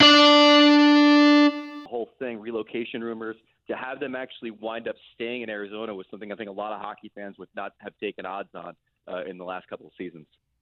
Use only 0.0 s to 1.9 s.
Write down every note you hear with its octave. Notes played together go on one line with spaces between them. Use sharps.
D4 D5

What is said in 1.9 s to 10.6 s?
whole thing, relocation rumors. To have them actually wind up staying in Arizona was something I think a lot of hockey fans would not have taken odds on uh, in the last couple of seasons.